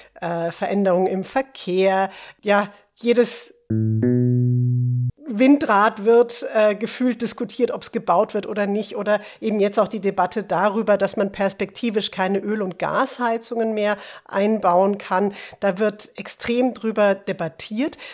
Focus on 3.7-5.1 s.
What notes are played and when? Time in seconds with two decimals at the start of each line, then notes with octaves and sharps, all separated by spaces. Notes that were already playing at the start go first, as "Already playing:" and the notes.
Already playing: A2
4.03 B2